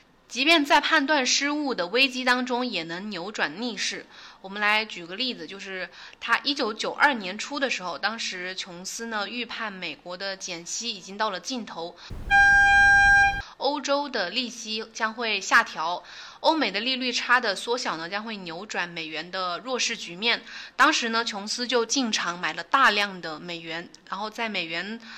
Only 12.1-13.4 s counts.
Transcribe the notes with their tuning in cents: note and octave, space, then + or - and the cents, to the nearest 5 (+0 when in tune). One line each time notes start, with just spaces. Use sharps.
G5 +35